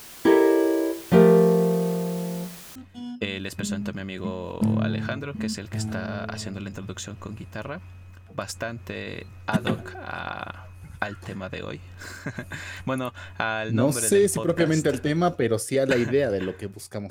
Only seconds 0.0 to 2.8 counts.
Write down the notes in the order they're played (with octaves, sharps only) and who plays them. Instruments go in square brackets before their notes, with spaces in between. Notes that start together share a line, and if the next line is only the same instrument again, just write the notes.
[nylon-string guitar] E4 G4 A4 A#4 C#5 D#5
F3 A3 G4 A#4